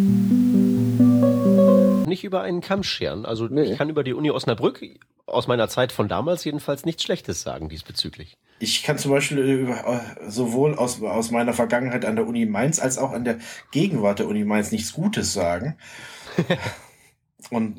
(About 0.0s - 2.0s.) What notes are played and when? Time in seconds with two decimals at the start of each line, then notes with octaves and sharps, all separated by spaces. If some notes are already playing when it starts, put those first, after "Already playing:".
Already playing: G3
0.08 A#2
0.31 B3
0.54 G3
0.77 A#2
1.00 B3 D5
1.23 B3 C#5
1.45 G3
1.58 C#5
1.68 B3 C5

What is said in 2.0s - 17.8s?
nicht über einen Kamm scheren. Also nee. ich kann über die Uni Osnabrück aus meiner Zeit von damals jedenfalls nichts Schlechtes sagen diesbezüglich. Ich kann zum Beispiel über, sowohl aus, aus meiner Vergangenheit an der Uni Mainz als auch an der Gegenwart der Uni Mainz nichts Gutes sagen. Und